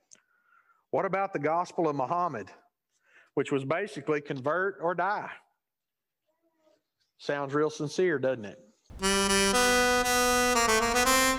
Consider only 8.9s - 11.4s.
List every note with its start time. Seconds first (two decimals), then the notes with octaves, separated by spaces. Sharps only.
9.02 G3
9.28 G3
9.53 B3
10.04 B3
10.55 A#3
10.68 A3
10.81 A#3
10.94 B3
11.05 C4